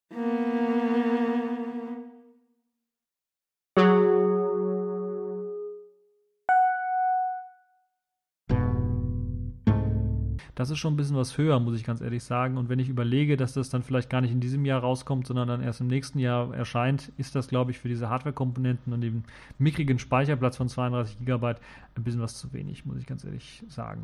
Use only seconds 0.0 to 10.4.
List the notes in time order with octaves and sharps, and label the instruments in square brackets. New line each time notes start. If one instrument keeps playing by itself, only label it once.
[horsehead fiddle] A#3 B3
[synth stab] F#3 [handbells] G#4
[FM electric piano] F#5
[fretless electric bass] F1 G#2 B2
C2 G#2 A3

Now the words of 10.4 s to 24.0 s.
Das ist schon ein bisschen was höher, muss ich ganz ehrlich sagen. Und wenn ich überlege, dass das dann vielleicht gar nicht in diesem Jahr rauskommt, sondern dann erst im nächsten Jahr erscheint, ist das, glaube ich, für diese Hardware-Komponenten und den mickrigen Speicherplatz von 32 GB ein bisschen was zu wenig, muss ich ganz ehrlich sagen.